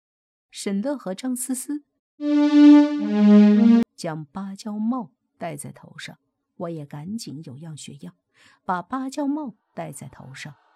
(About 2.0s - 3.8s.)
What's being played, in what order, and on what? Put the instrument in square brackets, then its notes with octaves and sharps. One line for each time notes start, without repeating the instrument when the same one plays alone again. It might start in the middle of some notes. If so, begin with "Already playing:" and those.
[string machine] D4
G#3
A#3